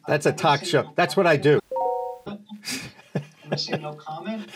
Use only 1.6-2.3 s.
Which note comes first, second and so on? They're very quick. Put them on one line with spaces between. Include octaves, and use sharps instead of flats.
C5 A#5 F#5 B4